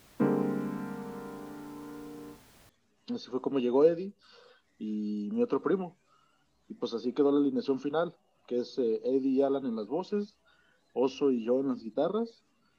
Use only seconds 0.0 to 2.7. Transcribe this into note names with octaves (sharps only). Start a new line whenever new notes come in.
D3 G3 G#3 A#3 C4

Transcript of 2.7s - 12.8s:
Así fue como llegó Eddie y mi otro primo. Y pues así quedó la alineación final, que es eh, Eddie y Alan en las voces, Oso y yo en las guitarras,